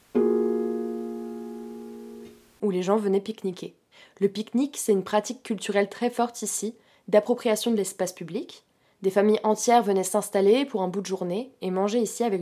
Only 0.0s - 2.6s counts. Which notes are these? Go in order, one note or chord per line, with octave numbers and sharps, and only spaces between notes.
A#3 F4 F#4 G#4